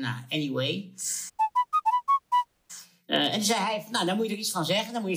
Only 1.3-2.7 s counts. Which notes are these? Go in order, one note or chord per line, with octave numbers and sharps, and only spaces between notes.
A5
B5
D#6
A5
B5
C#6
B5